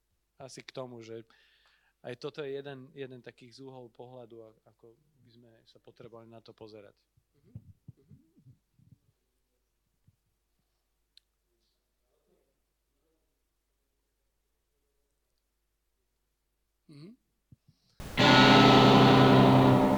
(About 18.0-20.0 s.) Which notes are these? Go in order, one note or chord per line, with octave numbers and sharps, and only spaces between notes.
C2 C3 G#3 D4